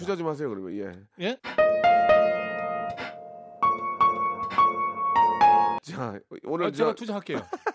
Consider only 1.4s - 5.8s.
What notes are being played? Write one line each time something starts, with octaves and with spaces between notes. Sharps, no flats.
D#5
F5
D#5
C#6
C#6
C#6
A#5
G#5